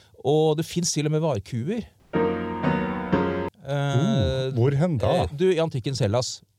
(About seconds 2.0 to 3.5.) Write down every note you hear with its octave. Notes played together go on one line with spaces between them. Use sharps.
F#2 F3 A#3 D#4 A#4
D#2 D#3 F#3 B3
F#2 F3 G#3 C#4